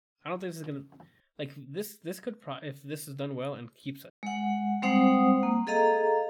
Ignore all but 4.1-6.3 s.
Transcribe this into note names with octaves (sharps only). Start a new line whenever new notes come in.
G#3 F#5
G3 G#3 C4 C5 F#5 D#6
A#3
G#4 A4 D#5 F5 A#5